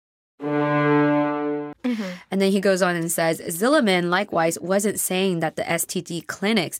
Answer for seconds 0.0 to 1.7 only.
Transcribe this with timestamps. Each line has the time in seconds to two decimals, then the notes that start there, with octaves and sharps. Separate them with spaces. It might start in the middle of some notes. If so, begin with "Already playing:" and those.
0.43 D3